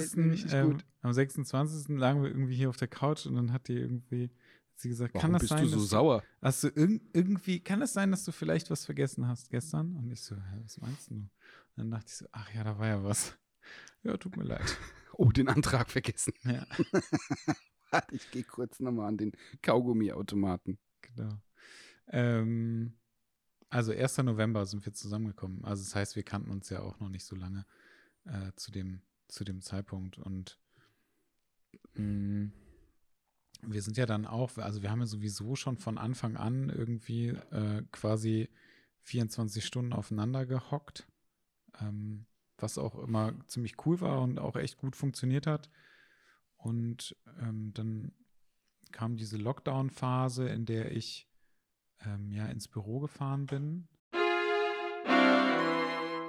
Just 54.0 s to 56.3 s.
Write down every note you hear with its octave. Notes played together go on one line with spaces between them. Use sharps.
F4 G#4
G3 C4 D4 E4 F#4 F5
E3 C6